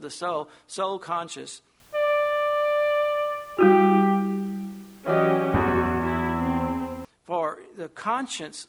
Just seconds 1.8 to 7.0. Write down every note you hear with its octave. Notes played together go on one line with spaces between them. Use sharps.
D5
G3 E4 F#4 G4
E3 F#3 C#4 G4 D5 D#5
E2 F#4
E4
C4